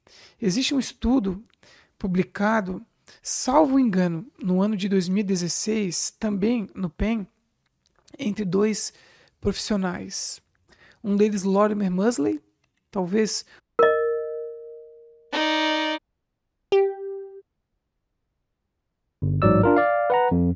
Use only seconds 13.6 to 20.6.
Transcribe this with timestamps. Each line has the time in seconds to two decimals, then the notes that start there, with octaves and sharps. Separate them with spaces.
13.79 A#4 D#5
15.32 D#4 D5
16.72 G4
19.22 G1
19.42 A1 G#2 F#3 D5 E6
19.63 D4 F4 A#4
19.76 D5 F5
20.10 B4 F#5 A#5
20.31 F2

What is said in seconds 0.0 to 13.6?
Existe um estudo publicado, salvo engano, no ano de 2016, também no PEN, entre dois profissionais. Um deles, Lorimer Musley, talvez